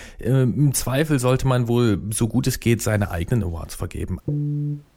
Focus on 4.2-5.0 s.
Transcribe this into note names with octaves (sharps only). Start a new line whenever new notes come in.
D3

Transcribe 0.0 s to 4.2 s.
Ähm, Im Zweifel sollte man wohl, so gut es geht, seine eigenen Awards vergeben.